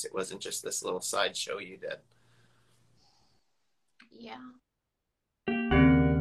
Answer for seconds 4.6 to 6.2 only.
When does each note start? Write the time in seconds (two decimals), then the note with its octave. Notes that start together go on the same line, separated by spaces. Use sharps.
5.48 A#3 G4
5.71 D#2 C#3 C4 G4 A#4 D5 F#5 C#7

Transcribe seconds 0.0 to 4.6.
It wasn't just this little sideshow you did. Yeah